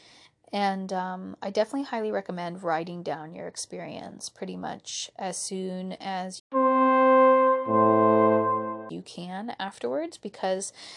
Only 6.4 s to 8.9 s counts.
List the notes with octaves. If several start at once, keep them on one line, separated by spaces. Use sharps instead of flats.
C4 C5
A2 C5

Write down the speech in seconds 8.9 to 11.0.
you can afterwards, because